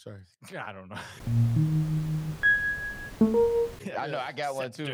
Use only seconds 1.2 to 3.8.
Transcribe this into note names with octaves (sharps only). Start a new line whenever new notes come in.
A#2
D#3
G#6
A3
A#4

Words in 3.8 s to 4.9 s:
I know I got one too.